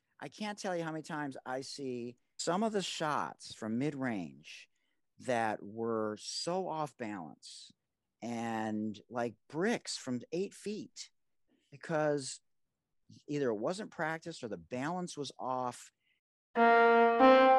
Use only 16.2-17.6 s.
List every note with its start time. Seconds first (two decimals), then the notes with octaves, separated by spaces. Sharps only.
16.57 A#3
17.20 C4